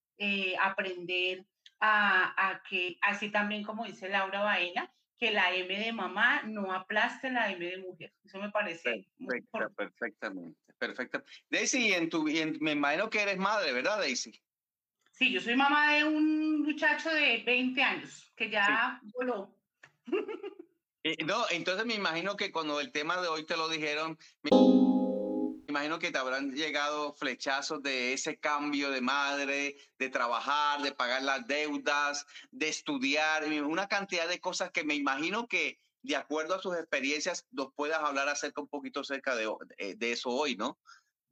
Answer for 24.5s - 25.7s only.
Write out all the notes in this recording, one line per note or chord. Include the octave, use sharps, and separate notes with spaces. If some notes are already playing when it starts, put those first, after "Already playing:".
G3 B3 C4 D#4 G#4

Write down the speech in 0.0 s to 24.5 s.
eh, aprender a, a, que, así también como dice Laura Baena, que la M de mamá no aplaste la M de mujer. Eso me parece. Perfecta, perfectamente, perfecto. Daisy, en tu, me imagino que eres madre, ¿verdad, Daisy? Sí, yo soy mamá de un muchacho de 20 años que ya voló. Eh, no, entonces me imagino que cuando el tema de hoy te lo dijeron, me